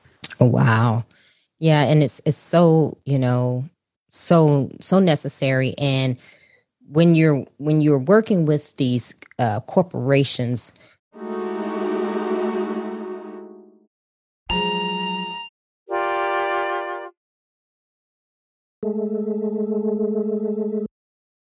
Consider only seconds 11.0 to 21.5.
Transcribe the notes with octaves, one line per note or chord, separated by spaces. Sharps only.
G#3 A3 D#4 E4 F#4 G4
F3 F#3 G#3 A#5 F7
F4 G4 A#4 D5
G#3 A3